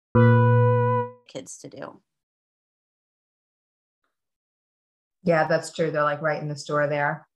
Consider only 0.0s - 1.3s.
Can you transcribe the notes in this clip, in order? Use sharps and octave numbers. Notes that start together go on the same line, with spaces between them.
A#2 B4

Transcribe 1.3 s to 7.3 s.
kids to do. yeah that's true they're like right in the store there